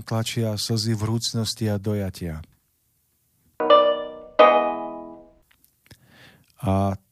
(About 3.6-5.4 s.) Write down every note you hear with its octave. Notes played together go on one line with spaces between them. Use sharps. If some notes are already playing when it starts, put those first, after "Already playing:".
Already playing: D#3 F#3 B3
D5
E3 G#3 B3 D#5